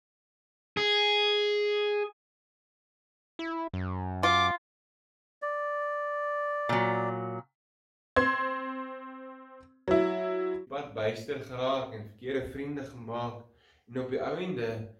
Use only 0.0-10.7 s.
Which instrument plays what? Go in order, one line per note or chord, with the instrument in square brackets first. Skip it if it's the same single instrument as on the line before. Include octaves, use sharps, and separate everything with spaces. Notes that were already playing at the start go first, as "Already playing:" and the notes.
[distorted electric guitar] G#4
[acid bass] E4
F#2
[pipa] F4 [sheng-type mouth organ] D6
[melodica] D5
[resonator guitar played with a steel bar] A#2 F#3
[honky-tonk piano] C4 C6 G#6
F#3 E4